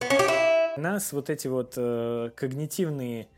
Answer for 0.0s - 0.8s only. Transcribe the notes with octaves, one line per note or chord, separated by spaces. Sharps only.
B3
C#4
G4
E4